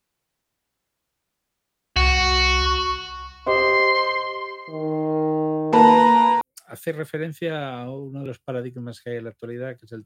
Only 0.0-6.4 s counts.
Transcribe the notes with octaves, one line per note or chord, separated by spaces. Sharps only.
C2 F#4
G4 C5 D#5 C6
D#3
A#3 B4 A5 A#5